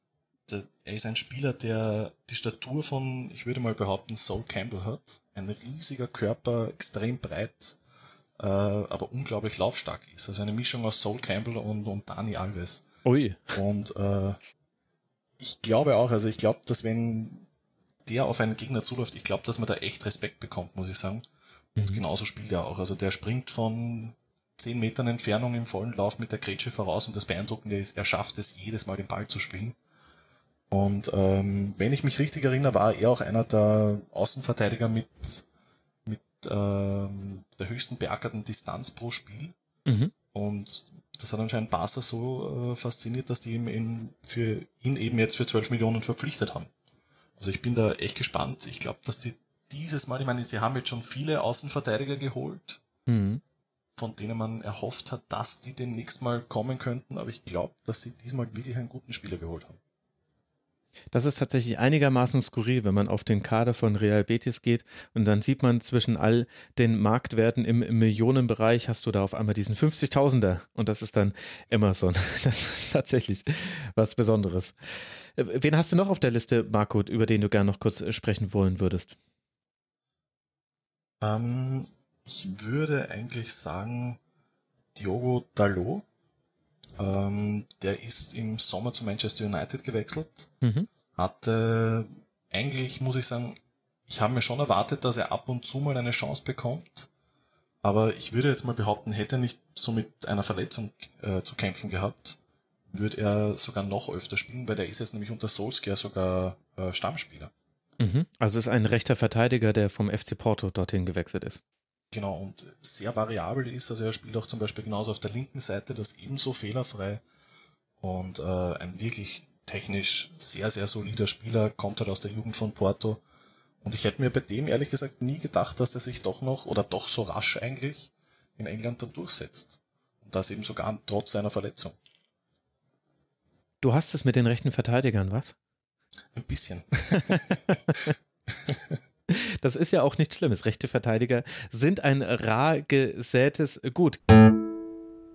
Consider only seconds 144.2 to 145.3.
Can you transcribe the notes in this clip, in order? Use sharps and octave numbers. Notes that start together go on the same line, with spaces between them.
A2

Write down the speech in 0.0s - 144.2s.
der, er ist ein Spieler, der die Statur von, ich würde mal behaupten, Saul Campbell hat. Ein riesiger Körper, extrem breit, äh, aber unglaublich laufstark ist. Also eine Mischung aus Saul Campbell und, und Dani Alves. Ui. Und äh, ich glaube auch, also ich glaube, dass wenn der auf einen Gegner zuläuft, ich glaube, dass man da echt Respekt bekommt, muss ich sagen. Und mhm. genauso spielt er auch. Also der springt von zehn Metern Entfernung im vollen Lauf mit der Grätsche voraus und das Beeindruckende ist, er schafft es jedes Mal den Ball zu spielen. Und ähm, wenn ich mich richtig erinnere, war er auch einer der Außenverteidiger mit ähm, der höchsten beackerten Distanz pro Spiel. Mhm. Und das hat anscheinend Barca so äh, fasziniert, dass die ihn in, für ihn eben jetzt für 12 Millionen verpflichtet haben. Also ich bin da echt gespannt. Ich glaube, dass die dieses Mal, ich meine, sie haben jetzt schon viele Außenverteidiger geholt, mhm. von denen man erhofft hat, dass die demnächst mal kommen könnten, aber ich glaube, dass sie diesmal wirklich einen guten Spieler geholt haben. Das ist tatsächlich einigermaßen skurril, wenn man auf den Kader von Real Betis geht und dann sieht man zwischen all den Marktwerten im, Millionenbereich hast du da auf einmal diesen 50.000er und das ist dann Emerson. Das ist tatsächlich was Besonderes. Äh, wen hast du noch auf der Liste, Marco, über den du gerne noch kurz äh, sprechen wollen würdest? Ähm, ich würde eigentlich sagen Diogo Dalot ähm, der ist im Sommer zu Manchester United gewechselt. Mhm. Hatte eigentlich, muss ich sagen, ich habe mir schon erwartet, dass er ab und zu mal eine Chance bekommt. Aber ich würde jetzt mal behaupten, hätte er nicht so mit einer Verletzung äh, zu kämpfen gehabt, würde er sogar noch öfter spielen, weil der ist jetzt nämlich unter Solskjaer sogar äh, Stammspieler. Mhm. Also ist ein rechter Verteidiger, der vom FC Porto dorthin gewechselt ist. Genau, und sehr variabel ist. Also er spielt auch zum Beispiel genauso auf der linken Seite, das ebenso fehlerfrei. Und äh, ein wirklich technisch sehr, sehr solider Spieler, kommt halt aus der Jugend von Porto. Und ich hätte mir bei dem ehrlich gesagt nie gedacht, dass er sich doch noch, oder doch so rasch eigentlich, in England dann durchsetzt. Und das eben sogar trotz seiner Verletzung. Du hast es mit den rechten Verteidigern, was? Ein bisschen. Das ist ja auch nichts Schlimmes. Rechte Verteidiger sind ein rar gesätes Gut.